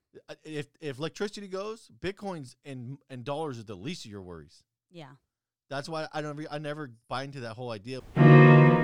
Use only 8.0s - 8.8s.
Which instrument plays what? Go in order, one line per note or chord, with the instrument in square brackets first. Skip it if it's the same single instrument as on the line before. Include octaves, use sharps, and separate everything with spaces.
[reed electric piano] D3 E3 [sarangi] F3 [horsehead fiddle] A#3 [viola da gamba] D#4 F#4 B4